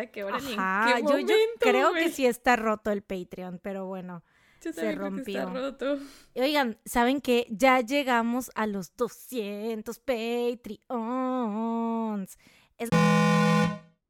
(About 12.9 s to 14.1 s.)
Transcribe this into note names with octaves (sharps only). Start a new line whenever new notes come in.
E3 G#3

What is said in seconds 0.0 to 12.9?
a qué hora ni en qué yo, yo momento, creo que sí está roto el Patreon, pero bueno. Yo se está rompió. roto. Oigan, ¿saben qué? Ya llegamos a los 200 Patreons. Es